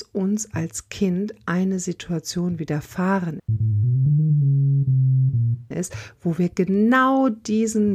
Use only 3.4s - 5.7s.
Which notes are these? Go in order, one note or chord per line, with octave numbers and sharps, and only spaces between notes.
A2
A2
G#2
B2
C3
D3
D#3
D3
C#3
C3
A#2